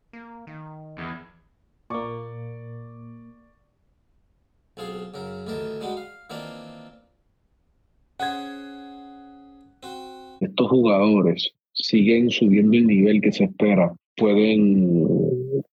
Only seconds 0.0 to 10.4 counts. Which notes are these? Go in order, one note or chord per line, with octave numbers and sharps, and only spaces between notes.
A#3
D#3
E2
A#2 A#3 D5 C#6 D6
B1 C4 F4 G#4 F5
F#2 C#3 A#4
A1 D2 D#3 E3 A#4 A5
G3 G#3 D4 F#4 G4
F5
D#3 E3 A#3 C4 D4 F4
C#4 G#4 C5 F#5 G#6
C4 F#4